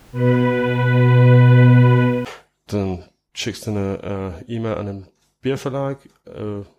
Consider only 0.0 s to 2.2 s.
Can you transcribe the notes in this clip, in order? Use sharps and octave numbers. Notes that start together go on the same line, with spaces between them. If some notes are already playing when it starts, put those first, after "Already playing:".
B2 B4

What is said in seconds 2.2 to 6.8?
Dann schickst du eine äh, E-Mail an den Bierverlag, äh,